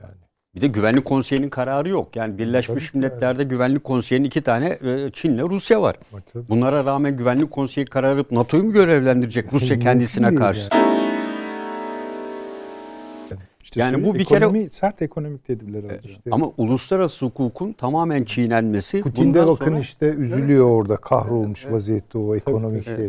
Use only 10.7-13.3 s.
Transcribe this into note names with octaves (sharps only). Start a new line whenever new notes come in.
G3 A3 B3 C#4 D#4 E4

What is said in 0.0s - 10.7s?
Yani. Bir de Güvenlik Konseyi'nin kararı yok. Yani Birleşmiş Tabii Milletler'de Güvenlik Konseyi'nin iki tane e, Çin'le Rusya var. Tabii. Bunlara rağmen Güvenlik Konseyi kararı NATO'yu mu görevlendirecek Rusya Mümkün kendisine karşı?